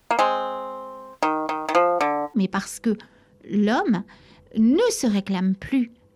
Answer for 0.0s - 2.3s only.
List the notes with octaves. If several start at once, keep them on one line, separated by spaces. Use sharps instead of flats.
A#3
G#3 C4
D#3
D#3
D#3
F3
D3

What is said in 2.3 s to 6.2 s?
Mais parce que l'homme ne se réclame plus